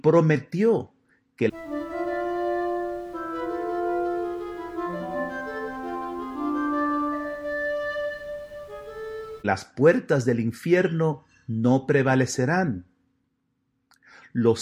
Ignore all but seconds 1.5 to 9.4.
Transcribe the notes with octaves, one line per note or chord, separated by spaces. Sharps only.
E4 E5
D4 D5
E4
F4 E5
F4 D5
E4 C5
B4
F4
A4
A4
B4
A4
G#4
G#4
E4
E4 F4
F3 D5
B3
C4 D5
C5
A4
C5
F4
F4
G#4
D4 F4
C5
D5
D5
E5
D5
D5
D5
G#4
A4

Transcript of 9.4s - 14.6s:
las puertas del infierno no prevalecerán. Los